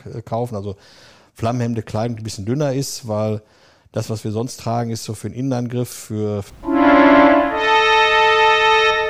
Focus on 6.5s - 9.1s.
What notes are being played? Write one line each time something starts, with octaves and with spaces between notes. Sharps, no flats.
C#4 D4 E4 F4
A4 D#5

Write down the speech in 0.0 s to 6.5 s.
äh, kaufen, also flammenhemmende Kleidung, die ein bisschen dünner ist, weil das, was wir sonst tragen, ist so für einen Innenangriff, für,